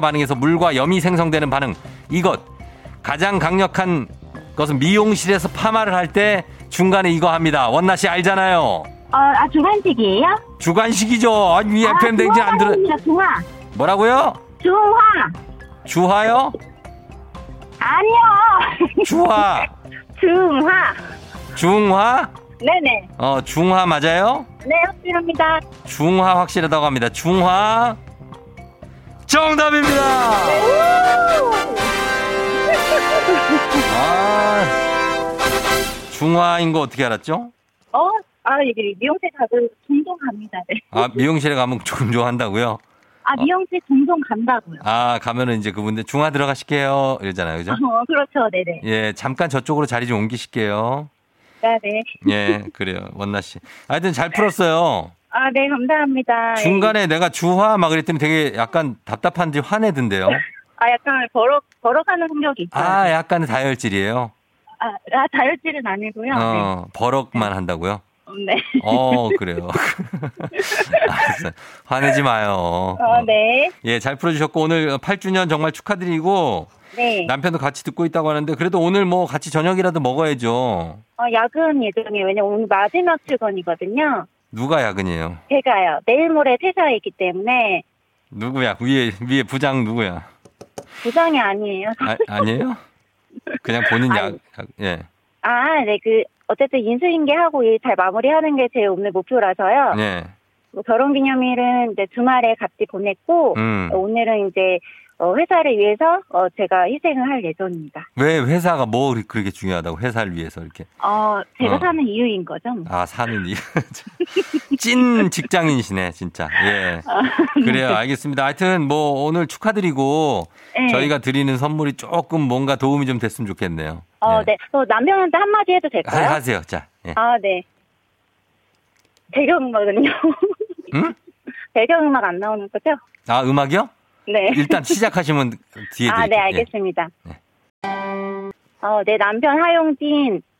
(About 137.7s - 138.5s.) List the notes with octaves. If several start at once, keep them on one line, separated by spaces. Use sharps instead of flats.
G3 G5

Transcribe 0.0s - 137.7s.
반응해서 물과 염이 생성되는 반응, 이것. 가장 강력한 것은 미용실에서 파마를 할때 중간에 이거 합니다. 원나 씨 알잖아요. 어, 아, 주간식이에요? 주관식이죠. 아니, FM 댕진 안 들어. 중화, 중화. 뭐라고요? 중화. 주화요? 아니요. 주화. 중화. 중화? 네네. 어, 중화 맞아요? 네, 확실합니다. 중화 확실하다고 합니다. 중화. 정답입니다! 아, 중화인 거 어떻게 알았죠? 어, 아, 이게 미용실 가도 종종 갑니다. 네. 아, 미용실에 가면 조금 좋아한다고요? 아, 미용실 종종 간다고요. 아, 가면은 이제 그분들 중화 들어가실게요. 이러잖아요. 그죠? 어, 그렇죠. 네네. 예, 잠깐 저쪽으로 자리 좀 옮기실게요. 네, 네. 예, 그래요. 원나 씨. 하여튼 잘 풀었어요. 아, 네, 감사합니다. 예. 중간에 내가 주화 막 그랬더니 되게 약간 답답한지 화내던데요. 아, 약간 버럭, 버럭하는 성격이 있어요. 아, 약간 다혈질이에요. 아, 아 다혈질은 아니고요. 어, 버럭만 한다고요? 네. 네. 어, 그래요. 화내지 마요. 어, 네. 예, 잘 풀어주셨고, 오늘 8주년 정말 축하드리고, 네. 남편도 같이 듣고 있다고 하는데, 그래도 오늘 뭐 같이 저녁이라도 먹어야죠. 어, 야근 예정이에요. 왜냐면 오늘 마지막 출근이거든요. 누가 야근이에요? 제가요. 내일 모레 퇴사이기 때문에 누구야? 위에, 위에 부장 누구야? 부장이 아니에요. 아, 아니에요? 그냥 본인 야, 아니. 야- 예. 아, 네. 그 어쨌든 인수인계하고 일잘 마무리하는 게제 오늘 목표라서요. 예. 뭐 결혼 기념일은 이제 주말에 같이 보냈고 음. 오늘은 이제 어, 회사를 위해서 어, 제가 희생을 할 예정입니다. 왜 회사가 뭐 그렇게 중요하다고 회사를 위해서 이렇게. 어, 제가 어. 사는 이유인 거죠. 뭐. 아, 사는 이. 찐 직장인이시네, 진짜. 예. 그래요, 알겠습니다. 하여튼 뭐 오늘 축하드리고 네. 저희가 드리는 선물이 조금 뭔가 도움이 좀 됐으면 좋겠네요. 어, 예. 네. 어, 남편한테 한마디 해도 하, 될까요? 하 세요, 자. 예. 아, 네. 배경음악은요? 응? 배경음악 안 나오는 거죠? 아, 음악이요? 네. 일단 시작하시면 뒤에 아, 드릴게요. 네, 예. 알겠습니다. 네.